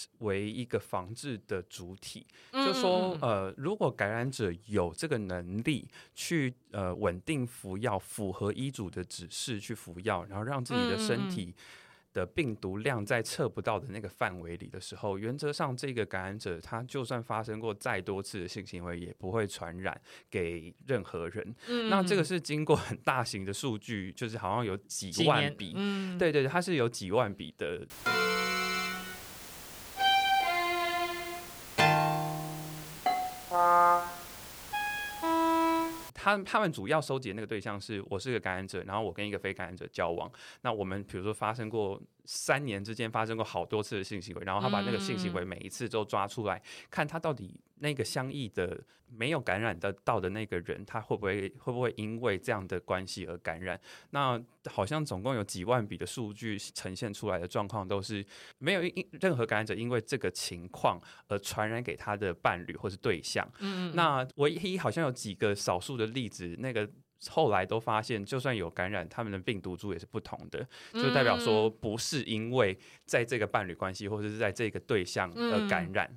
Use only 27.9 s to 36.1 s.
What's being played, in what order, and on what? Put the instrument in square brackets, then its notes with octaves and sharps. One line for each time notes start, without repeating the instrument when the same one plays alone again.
[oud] F#3 A4 B4 [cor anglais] F#4 [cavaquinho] F5 [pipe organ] C6 D6 E6
[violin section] G5
F4
[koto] D#3 F4 A5
[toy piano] F#5
[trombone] F3
[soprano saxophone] G#5
E4